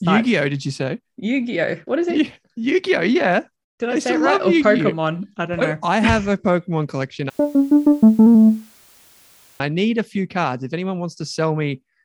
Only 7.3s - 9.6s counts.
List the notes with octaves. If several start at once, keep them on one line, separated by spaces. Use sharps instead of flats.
D4
C#4
D4
D4
A3
A3
A#3
A3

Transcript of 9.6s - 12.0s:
I need a few cards. If anyone wants to sell me